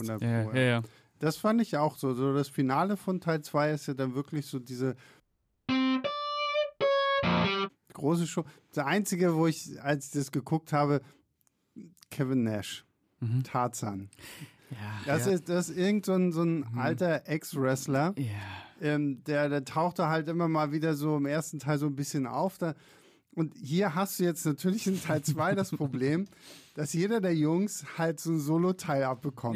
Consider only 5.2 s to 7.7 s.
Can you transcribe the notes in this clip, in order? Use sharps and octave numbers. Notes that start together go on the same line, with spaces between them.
C4
D5
C#5
F2 A#2
G3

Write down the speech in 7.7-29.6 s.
große Show. Der einzige, wo ich, als ich das geguckt habe, Kevin Nash. Tarzan. Ja. Das ist, das ist irgend so ein, so ein alter Ex-Wrestler. Ja. ähm, der, der tauchte halt immer mal wieder so im ersten Teil so ein bisschen auf. Da, und hier hast du jetzt natürlich in Teil 2 das Problem, dass jeder der Jungs halt so ein Solo-Teil abbekommt.